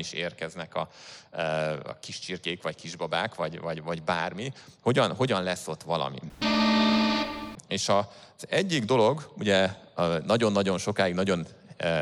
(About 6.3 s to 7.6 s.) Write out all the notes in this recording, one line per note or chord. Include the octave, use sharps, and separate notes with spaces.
A3 D4 D#4